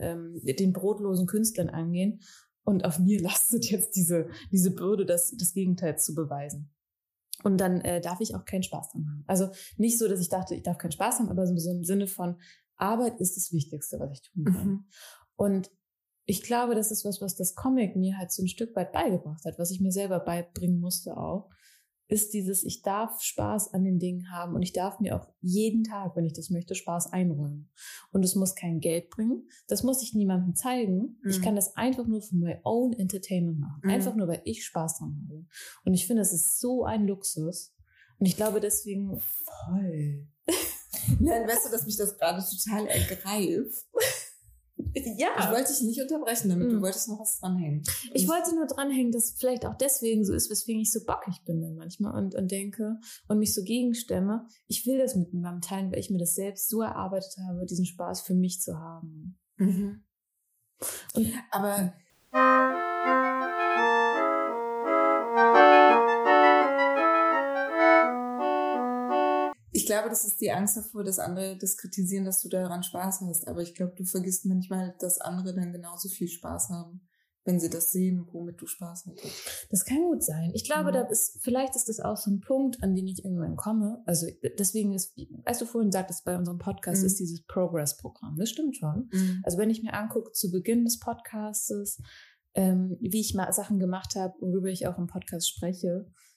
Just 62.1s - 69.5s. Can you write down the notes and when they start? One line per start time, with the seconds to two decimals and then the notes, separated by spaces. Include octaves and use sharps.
62.34 C4 D#5
62.69 F4 A4
63.05 C4 F5
63.23 F#5
63.40 F4 A4 G5
63.58 G#5
63.69 G#5
63.76 A#3 A5
64.12 C#4 E4 G#4
64.47 A#3
64.82 C#4 E4 G#4
65.18 A#3
65.36 G5
65.54 D4 F#4 A4 G5
65.71 G#5
65.89 A#3 G#5
66.07 A5
66.25 D4 F#4 A4 A#5
66.42 B5
66.60 C#4 C6
66.78 B5
66.96 E4 A4 G#5
67.13 G#5
67.31 C#4 A#5
67.55 G5
67.67 E4 A4
67.79 F#5
68.02 B3
68.38 D4 F#4
68.73 B3
69.09 D4 F#4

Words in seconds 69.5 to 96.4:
ich glaube, das ist die Angst davor, dass andere das kritisieren, dass du daran Spaß hast. Aber ich glaube, du vergisst manchmal, dass andere dann genauso viel Spaß haben wenn sie das sehen, womit du Spaß hattest. Das kann gut sein. Ich glaube, mhm. da ist, vielleicht ist das auch so ein Punkt, an den ich irgendwann komme. Also deswegen ist, als du vorhin sagtest, bei unserem Podcast mhm. ist dieses Progress-Programm. Das stimmt schon. Mhm. Also wenn ich mir angucke, zu Beginn des Podcastes, ähm, wie ich mal Sachen gemacht habe, worüber ich auch im Podcast spreche,